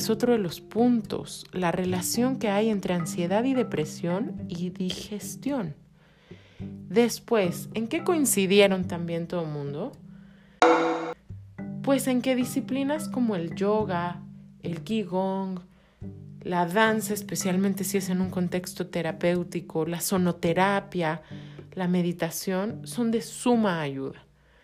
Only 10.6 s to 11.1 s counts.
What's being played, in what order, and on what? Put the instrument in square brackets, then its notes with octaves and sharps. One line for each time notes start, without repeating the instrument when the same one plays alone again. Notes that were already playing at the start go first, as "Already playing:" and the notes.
[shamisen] E3